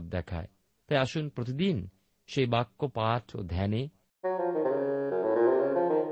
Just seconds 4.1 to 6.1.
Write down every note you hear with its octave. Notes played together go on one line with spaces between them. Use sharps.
F#3
F3
D#3
C3
C#3
F#2
A2
A#2
C3
C#3
F3
D#3